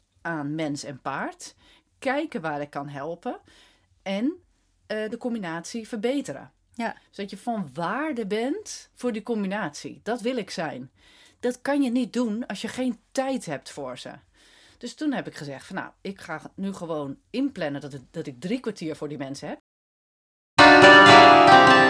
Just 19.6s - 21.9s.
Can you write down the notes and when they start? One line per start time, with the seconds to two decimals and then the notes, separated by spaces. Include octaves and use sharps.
20.58 D4 D#4 F4 F#4 B4
20.82 G3 D5
21.06 A#3 E4 F#4 G#4 B4 F5
21.47 C4 G4
21.67 C4 A5